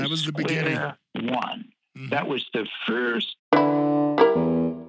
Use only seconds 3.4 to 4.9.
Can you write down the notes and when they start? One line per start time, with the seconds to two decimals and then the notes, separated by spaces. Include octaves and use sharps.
3.53 D3 E3 E4
4.18 G3 E4 A#4
4.35 E2